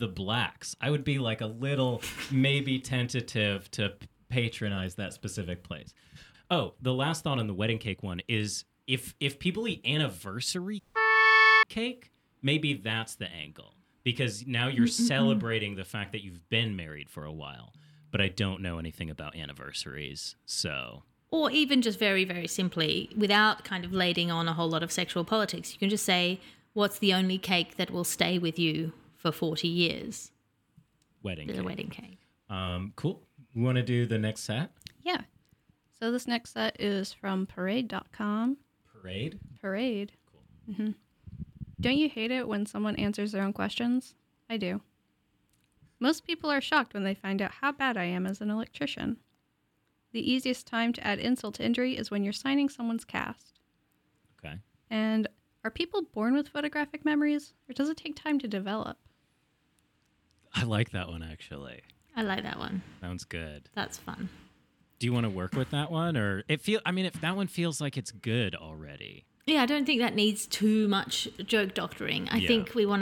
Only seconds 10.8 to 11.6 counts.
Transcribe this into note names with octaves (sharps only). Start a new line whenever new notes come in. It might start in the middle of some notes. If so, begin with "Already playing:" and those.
A4 C#6